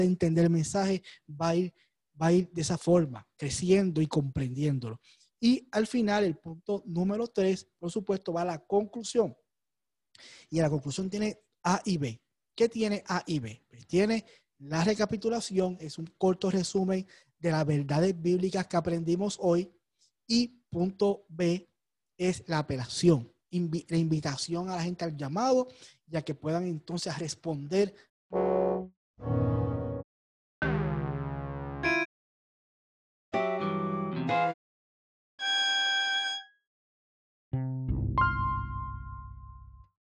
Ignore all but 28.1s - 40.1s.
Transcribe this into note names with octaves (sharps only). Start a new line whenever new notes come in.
C#2 F#3
G1 E2 A#2 D#3 B3 C#4
C#2 D#3 G4
E4 F4 G#6 D7 D#7
F#3 G4 E5
G2 E3 D6
E2 C3
E3 G#4 C5 F5
G5 G#6
C3
G1 C2 G#2
C6 F6